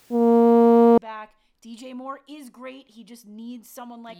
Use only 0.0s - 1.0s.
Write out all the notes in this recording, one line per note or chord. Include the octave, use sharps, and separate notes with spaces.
A#3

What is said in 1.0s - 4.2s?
back. DJ Moore is great. He just needs someone like